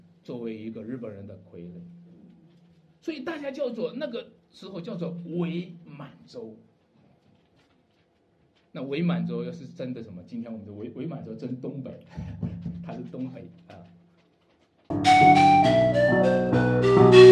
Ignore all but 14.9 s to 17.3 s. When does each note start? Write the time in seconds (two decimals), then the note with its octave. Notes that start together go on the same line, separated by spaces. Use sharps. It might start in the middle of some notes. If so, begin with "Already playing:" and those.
Already playing: A1 G2 D3 F#3
15.05 F#5
15.20 G2 D3 F#3
15.35 G5
15.64 B1 E5
15.93 D5
16.08 B2 F#3
16.23 C5
16.52 B1 B4
16.82 G4
16.97 B2 F#3
17.12 F#4